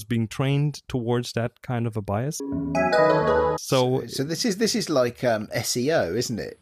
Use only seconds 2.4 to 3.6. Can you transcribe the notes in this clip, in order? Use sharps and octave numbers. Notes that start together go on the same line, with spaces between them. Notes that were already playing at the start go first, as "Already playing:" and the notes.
Already playing: C#3
E2
F#3 E5 G#5
B4 D#5
D#3
A4 C#5
D#2
G#4 B4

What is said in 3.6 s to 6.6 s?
So, so, so this is this is like um, SEO, isn't it?